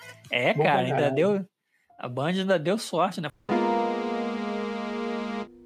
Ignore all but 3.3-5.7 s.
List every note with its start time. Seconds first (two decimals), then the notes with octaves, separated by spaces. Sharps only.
3.49 G#3 A#3 B3 F4 A#4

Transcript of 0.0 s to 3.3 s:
É, Bom cara, ainda deu. A Band ainda deu sorte, né?